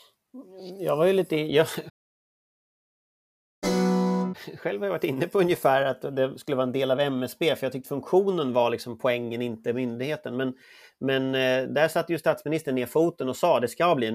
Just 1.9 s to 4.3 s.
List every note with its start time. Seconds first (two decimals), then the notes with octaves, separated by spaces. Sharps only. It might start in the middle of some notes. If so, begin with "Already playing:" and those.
3.63 F#3 B3 D4 E4 F#4 B4